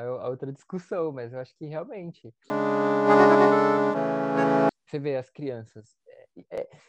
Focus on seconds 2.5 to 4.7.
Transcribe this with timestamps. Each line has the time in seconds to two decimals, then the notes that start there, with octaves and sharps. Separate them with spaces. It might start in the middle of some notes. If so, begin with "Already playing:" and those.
Already playing: C#3 G#3 D4
3.09 G#4
3.19 F#4
3.30 E4
3.40 F#4
3.51 A4
3.93 C#3 E3 A3 C#4
4.37 C#5